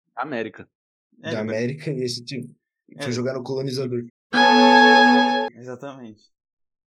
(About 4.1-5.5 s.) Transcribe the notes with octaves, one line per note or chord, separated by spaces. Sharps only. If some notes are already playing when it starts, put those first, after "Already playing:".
B3 A4 C#5 G#5 A5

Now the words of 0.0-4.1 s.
América. É, da América e esse time foi é, jogar no colonizador.